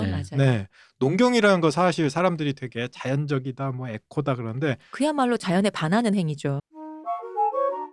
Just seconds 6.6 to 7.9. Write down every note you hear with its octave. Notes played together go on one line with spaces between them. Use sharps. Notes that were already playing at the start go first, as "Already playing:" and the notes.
D#4
F5 A5 C#6 E6
F#4 A#4
A4 G#5 A5
E4 C5 C#5 C#6
D4 F#4 A#5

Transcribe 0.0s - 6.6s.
네. 맞아요. 네. 농경이라는 거 사실 사람들이 되게 자연적이다, 뭐 에코다 그런데 그야말로 자연에 반하는 행위죠.